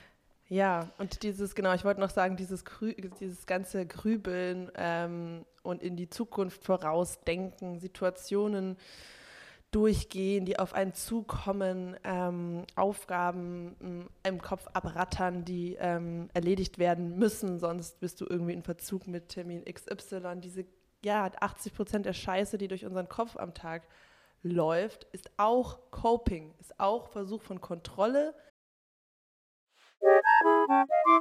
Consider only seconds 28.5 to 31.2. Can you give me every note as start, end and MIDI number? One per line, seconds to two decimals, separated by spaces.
30.03 30.18 67
30.03 30.18 68
30.03 30.18 73
30.03 30.18 75
30.24 30.42 81
30.24 30.42 82
30.24 30.42 91
30.24 30.42 92
30.43 30.65 64
30.43 30.65 68
30.43 30.65 83
30.68 30.81 61
30.68 30.81 79
30.68 30.81 81
30.89 31.02 75
30.89 31.02 77
31.04 31.16 64
31.04 31.16 84
31.04 31.16 86